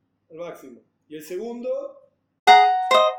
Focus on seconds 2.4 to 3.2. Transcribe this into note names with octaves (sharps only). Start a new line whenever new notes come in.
G#4 F#5 A#5
C5 D#5